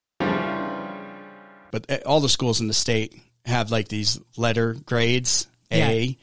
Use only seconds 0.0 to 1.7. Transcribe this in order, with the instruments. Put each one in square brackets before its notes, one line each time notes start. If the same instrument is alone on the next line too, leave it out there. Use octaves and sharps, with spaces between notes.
[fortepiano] C#3 E3 F3 G3 D4 F4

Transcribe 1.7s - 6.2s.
but uh, all the schools in the state have like these letter grades: A,